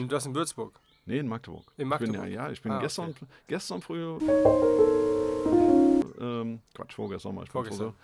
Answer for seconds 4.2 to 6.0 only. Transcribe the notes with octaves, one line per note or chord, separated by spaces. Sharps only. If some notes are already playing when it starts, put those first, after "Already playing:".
Already playing: D#4
C#5
C5
A#4
A4
D#4
F4
D#4
C#4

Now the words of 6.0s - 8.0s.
ähm, Quatsch, vorgestern war ich Vorgestern.